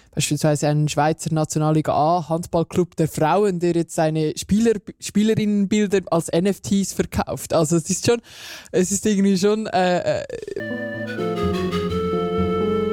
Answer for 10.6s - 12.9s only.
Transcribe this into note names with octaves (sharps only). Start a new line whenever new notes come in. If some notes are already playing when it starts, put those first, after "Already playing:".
Already playing: A2 D5
B3
A2
B4
F3 A4
G#4
F#1
F#4
F2
G#4
F#1 A4
F3
F#1
G#3